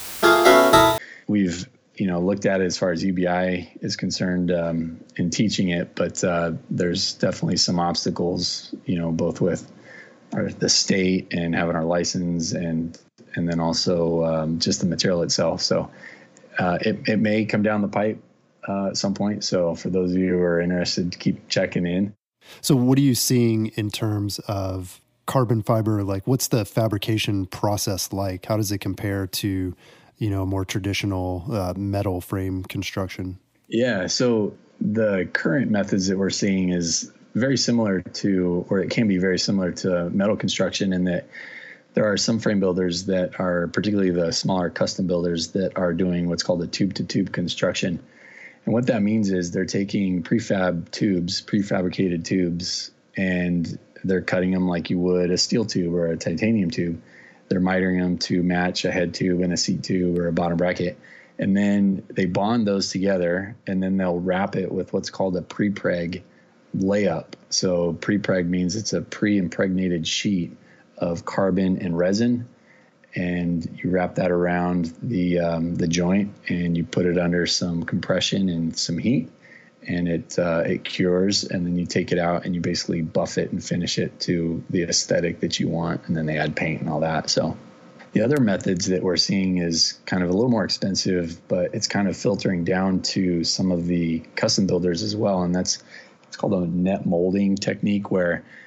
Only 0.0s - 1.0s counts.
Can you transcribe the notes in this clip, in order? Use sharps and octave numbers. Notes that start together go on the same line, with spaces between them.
A3 A#3 F4 G#4
A3 B3 C#4 F#4 E5 F5
E4 A4 A#4 E5 A5 D#6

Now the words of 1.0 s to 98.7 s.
We've you know looked at as far as UBI is concerned um, in teaching it, but uh, there's definitely some obstacles you know both with our, the state and having our license and and then also um, just the material itself. So uh, it, it may come down the pipe uh, at some point. So for those of you who are interested, keep checking in. So what are you seeing in terms of carbon fiber? Like, what's the fabrication process like? How does it compare to, you know, more traditional uh, metal frame construction? Yeah. So the current methods that we're seeing is very similar to, or it can be very similar to metal construction in that there are some frame builders that are, particularly the smaller custom builders, that are doing what's called a tube to tube construction. And what that means is they're taking prefab tubes, prefabricated tubes, and they're cutting them like you would a steel tube or a titanium tube. They're mitering them to match a head tube and a seat tube or a bottom bracket. And then they bond those together and then they'll wrap it with what's called a prepreg layup. So prepreg means it's a pre-impregnated sheet of carbon and resin, and you wrap that around the um, the joint, and you put it under some compression and some heat, and it uh, it cures, and then you take it out and you basically buff it and finish it to the aesthetic that you want, and then they add paint and all that. So. The other methods that we're seeing is kind of a little more expensive, but it's kind of filtering down to some of the custom builders as well. And that's it's called a net molding technique where